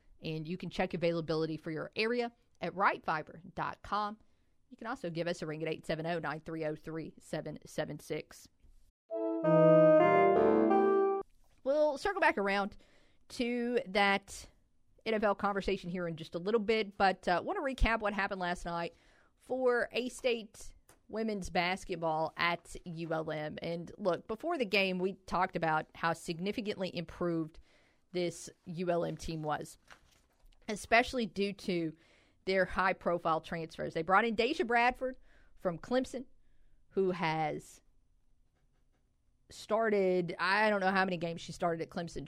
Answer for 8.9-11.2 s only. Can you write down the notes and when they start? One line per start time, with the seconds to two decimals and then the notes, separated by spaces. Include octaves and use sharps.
9.11 E4 A4 E5
9.44 E3 D#4
9.99 A#2 G3 F4
10.35 D2 A3 B3 E4
10.70 G4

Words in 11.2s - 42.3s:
We'll circle back around to that NFL conversation here in just a little bit, but uh, want to recap what happened last night for A State women's basketball at ULM. And look, before the game, we talked about how significantly improved this ULM team was, especially due to their high profile transfers. They brought in Deja Bradford from Clemson, who has started, I don't know how many games she started at Clemson.